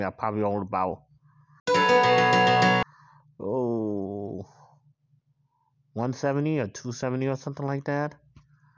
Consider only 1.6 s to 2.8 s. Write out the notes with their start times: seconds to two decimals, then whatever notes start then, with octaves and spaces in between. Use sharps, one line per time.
1.67 B4
1.74 F#3 A4
1.89 B3
2.03 B2
2.18 F#3
2.33 F#3
2.47 B2
2.62 F#3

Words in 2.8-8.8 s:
oh 170 or 270 or something like that